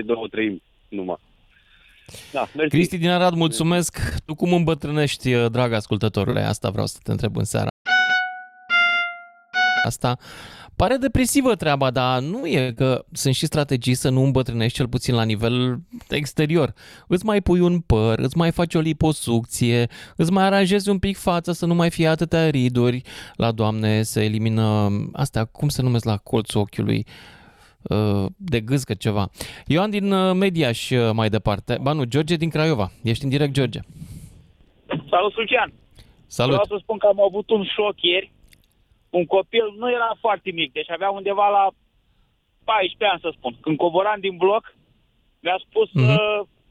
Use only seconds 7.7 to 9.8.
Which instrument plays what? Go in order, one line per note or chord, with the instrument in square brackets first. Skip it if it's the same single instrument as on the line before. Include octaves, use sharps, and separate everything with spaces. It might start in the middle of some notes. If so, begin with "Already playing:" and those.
[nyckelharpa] F#5
F5
F#5